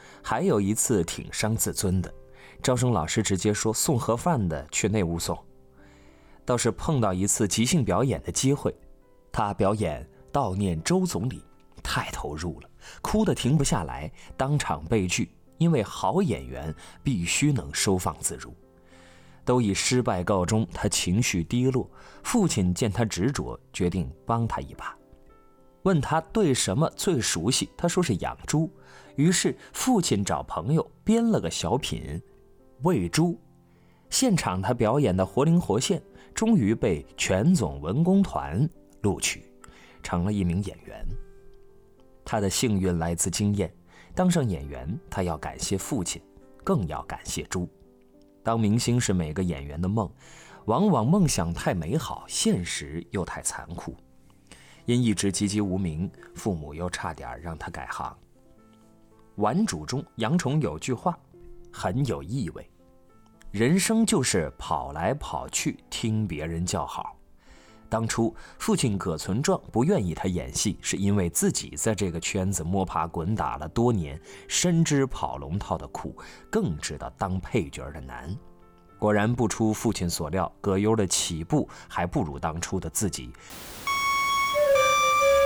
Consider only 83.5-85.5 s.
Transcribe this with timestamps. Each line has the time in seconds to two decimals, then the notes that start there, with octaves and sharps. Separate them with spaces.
83.87 C#6
84.55 D5
84.66 C#5
84.75 C5 D6
85.20 C#5